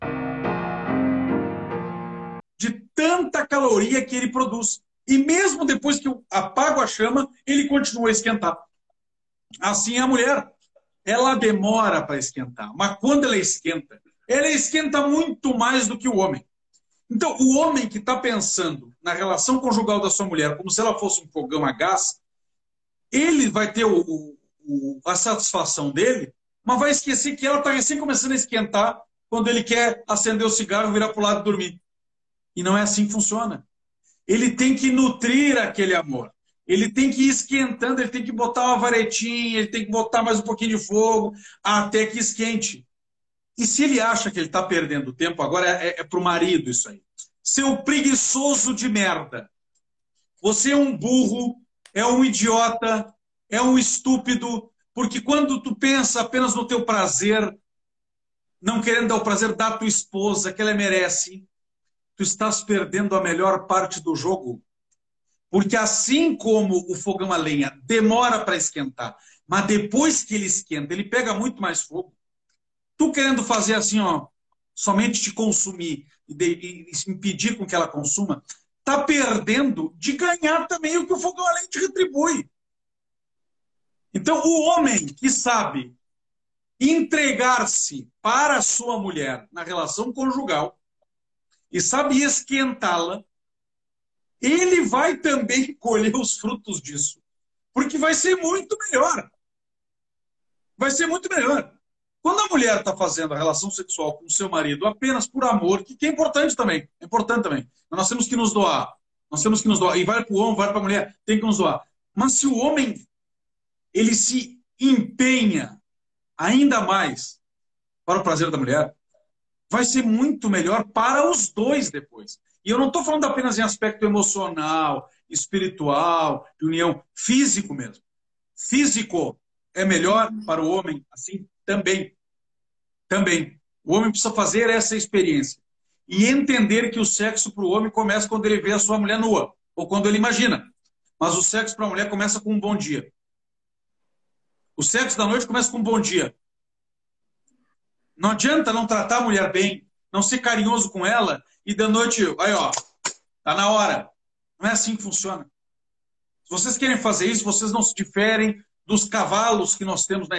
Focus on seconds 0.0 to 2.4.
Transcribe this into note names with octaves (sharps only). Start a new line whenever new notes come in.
C2 C3 D#3
C2 A#2 F3 G#3
F2 C3 G3 C4 D#4
G#2 D#3 G3 A#3 F4
A#2 F3 A#3